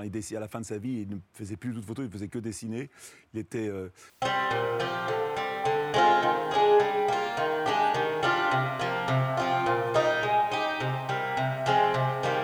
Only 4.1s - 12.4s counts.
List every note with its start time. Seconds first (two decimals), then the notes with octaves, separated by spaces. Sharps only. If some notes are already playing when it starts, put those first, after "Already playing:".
4.22 G3 C4
4.51 A#2
4.80 F3 C4 G4
5.08 D3
5.37 G3 C4
5.65 D3
5.94 G#3 C4 F4
6.23 D#3
6.51 G#3 D4 G#4
6.80 G3
7.08 A#3 F4
7.37 D#3
7.66 G#3 D4 G4
7.94 D#3
8.23 G3 D4 F4
8.51 C3
8.79 F3 A#3
9.08 C3
9.37 F3 C4 F4
9.66 A#2
9.94 G3 A#3 D#4
10.23 G#3
10.52 D#4 G4
10.80 C3
11.09 G3 A#3
11.37 C3
11.66 F3 G#3 C4
11.94 C3
12.23 D#3 G3 A#3